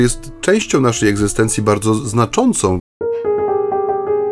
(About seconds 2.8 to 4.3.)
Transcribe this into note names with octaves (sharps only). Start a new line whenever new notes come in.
A#4
G#4
G#4
G4
G4
G4
G#4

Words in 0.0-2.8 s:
jest częścią naszej egzystencji bardzo znaczącą,